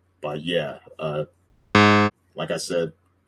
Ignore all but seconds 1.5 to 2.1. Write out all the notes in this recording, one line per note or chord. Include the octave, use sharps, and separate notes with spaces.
G#2